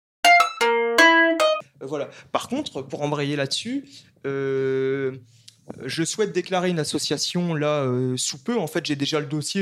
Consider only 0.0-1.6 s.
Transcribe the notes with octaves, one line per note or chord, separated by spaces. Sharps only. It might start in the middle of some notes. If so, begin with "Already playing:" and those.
F5
E6
A#3
E4
D#5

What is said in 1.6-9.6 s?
voilà. Par contre, pour embrayer là-dessus, euh, je souhaite déclarer une association là euh, sous peu. En fait, j'ai déjà le dossier.